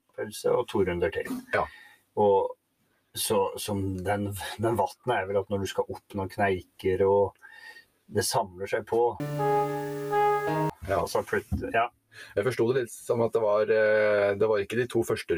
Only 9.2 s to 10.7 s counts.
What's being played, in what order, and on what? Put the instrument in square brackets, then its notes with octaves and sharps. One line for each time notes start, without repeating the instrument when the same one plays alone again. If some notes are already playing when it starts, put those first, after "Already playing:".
Already playing: [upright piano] D3 D4
[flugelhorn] G#4
G#4
[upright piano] D#3 D#4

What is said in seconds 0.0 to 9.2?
Pause og to runder til. Ja. Og så som den, den vannet er vel at når du skal opp noen kneiker og det samler seg på